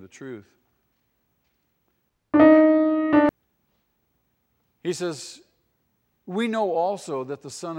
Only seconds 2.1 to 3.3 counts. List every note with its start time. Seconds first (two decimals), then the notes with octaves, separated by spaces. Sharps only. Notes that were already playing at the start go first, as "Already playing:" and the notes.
2.34 D4
2.39 D#4
3.13 D4